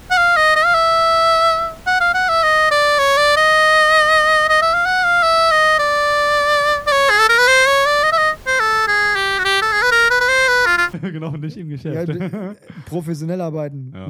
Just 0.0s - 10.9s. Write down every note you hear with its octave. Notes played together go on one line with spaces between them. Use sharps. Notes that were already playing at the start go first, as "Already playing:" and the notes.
F#5
F5
D#5
D#5
F5
E5
F#5
F5
F#5
E5
D#5
D5
C#5
D5
D#5
D#5
E5
F5
F#5
F5
E5
D#5
D5
D5
C#5
G#4
A4
A#4
B4
C5
C#5
D5
D#5
E5
D#5
C5
A4
G#4
G4
F#4
G4
A4
G#4
B4
A#4
B4
B4
C5
B4
F4
F4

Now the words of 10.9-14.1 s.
genau, nicht im Ja, Geschäft. professionell arbeiten, Ja.